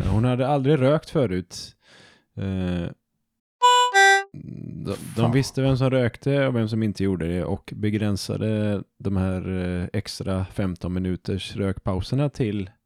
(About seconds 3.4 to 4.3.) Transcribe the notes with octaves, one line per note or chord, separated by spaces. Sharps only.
B4
G4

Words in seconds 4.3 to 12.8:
de, de visste vem som rökte och vem som inte gjorde det och begränsade de här eh, extra 15 minuters rökpauserna till